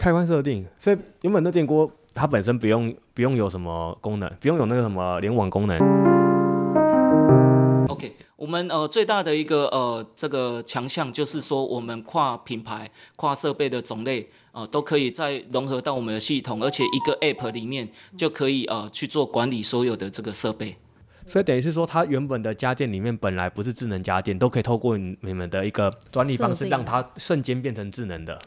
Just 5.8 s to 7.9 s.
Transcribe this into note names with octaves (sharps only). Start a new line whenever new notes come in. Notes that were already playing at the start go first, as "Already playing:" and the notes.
Already playing: C#3 G3
F4
D#4
C4
D#3
C3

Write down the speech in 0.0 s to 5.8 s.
开关设定，所以原本的电锅。它本身不用不用有什么功能，不用有那个什么联网功能。